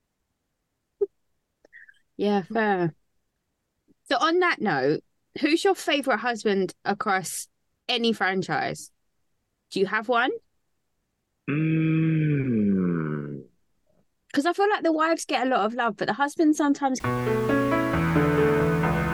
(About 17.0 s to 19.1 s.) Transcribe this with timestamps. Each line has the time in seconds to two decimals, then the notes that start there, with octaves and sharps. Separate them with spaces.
17.04 B2
17.26 A3
17.49 C#4
17.71 E4
17.93 E2
18.16 D3
18.38 A3
18.60 E2
18.83 C#2